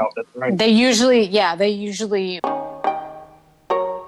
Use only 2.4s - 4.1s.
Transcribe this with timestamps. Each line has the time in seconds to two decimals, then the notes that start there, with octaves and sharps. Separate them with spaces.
2.44 D#3 C#4
2.84 D#3 G5
3.70 F#3 A#4 C#5